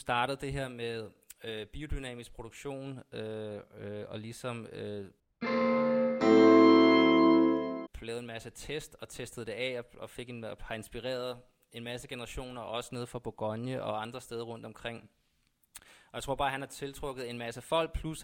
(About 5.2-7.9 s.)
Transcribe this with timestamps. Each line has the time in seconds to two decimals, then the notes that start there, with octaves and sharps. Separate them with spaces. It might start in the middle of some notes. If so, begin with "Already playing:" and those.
5.42 A#3 A4 C5
6.21 A2 F#3 C4 E4 C6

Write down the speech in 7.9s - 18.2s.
lavede en masse test, og testede det af, og, og fik en, har inspireret en masse generationer, også nede fra Bourgogne og andre steder rundt omkring. Og jeg tror bare, at han har tiltrukket en masse folk, plus